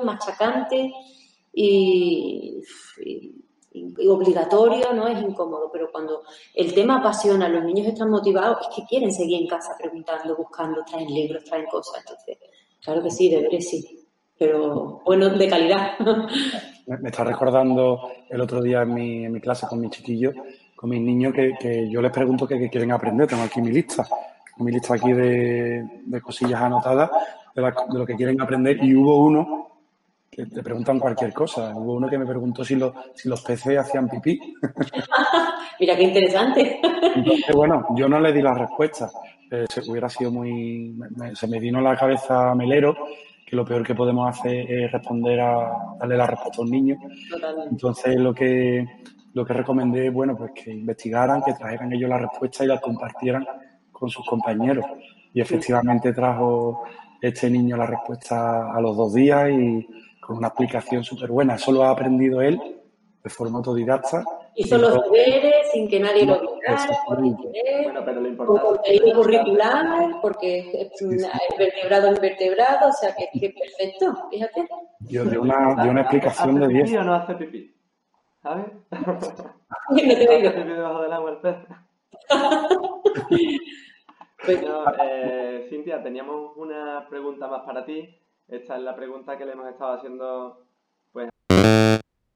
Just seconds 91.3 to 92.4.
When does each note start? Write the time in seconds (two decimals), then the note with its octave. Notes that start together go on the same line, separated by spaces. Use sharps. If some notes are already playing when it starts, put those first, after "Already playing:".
91.50 F#2
91.57 G2
91.64 A2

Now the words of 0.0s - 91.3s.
machacante y, obligatorio, ¿no? Es incómodo, pero cuando el tema apasiona, los niños están motivados, es que quieren seguir en casa preguntando, buscando, traen libros, traen cosas. Entonces, claro que sí, deberes sí, pero bueno, de calidad. Me, me está recordando el otro día en mi, en mi clase con mis chiquillos, con mis niños, que, que yo les pregunto qué quieren aprender. Tengo aquí mi lista, mi lista aquí de, de cosillas anotadas de, lo que quieren aprender y hubo uno que te preguntan cualquier cosa. Hubo uno que me preguntó si los, si los peces hacían pipí. Mira qué interesante. Entonces, bueno, yo no le di la respuesta. Eh, se, hubiera sido muy... se me vino a la cabeza melero que lo peor que podemos hacer es responder a darle la respuesta a un niño. Entonces lo que lo que recomendé, bueno, pues que investigaran, que trajeran ellos la respuesta y la compartieran con sus compañeros. Y efectivamente trajo este niño la respuesta a los dos días y con una explicación súper buena. Eso lo ha aprendido él de forma autodidacta. Hizo los deberes sin que nadie lo obligara, por interés, con contenido curricular, porque es vertebrado en vertebrado, o sea que es perfecto, fíjate. Yo de una, de una explicación de 10. o no hace pipí? ¿Sabes? no te digo. pipí debajo del agua el pez. bueno, eh, Cintia, teníamos una pregunta más para ti. Esta es la pregunta que le hemos estado haciendo pues